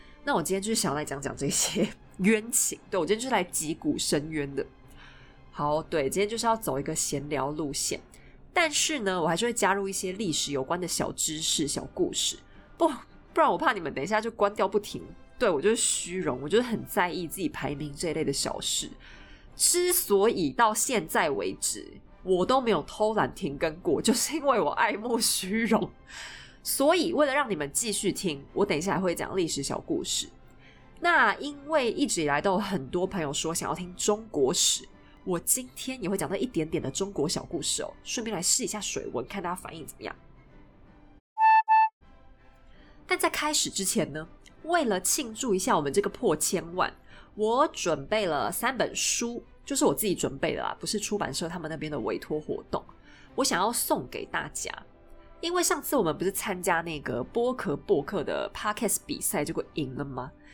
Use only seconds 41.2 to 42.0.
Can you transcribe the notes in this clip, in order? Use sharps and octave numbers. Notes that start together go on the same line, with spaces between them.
A5
A5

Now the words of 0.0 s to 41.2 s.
那我今天就是想要来讲讲这些冤情，对我今天就是来击鼓申冤的。好，对，今天就是要走一个闲聊路线，但是呢，我还是会加入一些历史有关的小知识、小故事，不不然我怕你们等一下就关掉不停。对我就是虚荣，我就是很在意自己排名这一类的小事。之所以到现在为止我都没有偷懒停更过，就是因为我爱慕虚荣。所以为了让你们继续听，我等一下还会讲历史小故事。那因为一直以来都有很多朋友说想要听中国史，我今天也会讲到一点点的中国小故事哦，顺便来试一下水温，看大家反应怎么样。